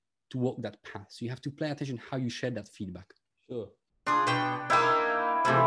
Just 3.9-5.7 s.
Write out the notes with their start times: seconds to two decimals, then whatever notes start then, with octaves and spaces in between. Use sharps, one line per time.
4.07 D4 F4 G#4
4.27 B2 C#5 G5
4.70 A#3 D#4 E4 G5
5.45 C3 E3 F3 A3 E4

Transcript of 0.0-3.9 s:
to walk that path. So you have to pay attention how you share that feedback. Sure